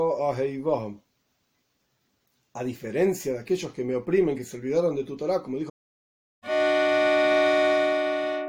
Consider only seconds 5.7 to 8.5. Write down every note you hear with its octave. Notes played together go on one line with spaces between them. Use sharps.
D4 F#4 D#5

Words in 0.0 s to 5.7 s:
a diferencia de aquellos que me oprimen, que se olvidaron de tu Torah, como dijo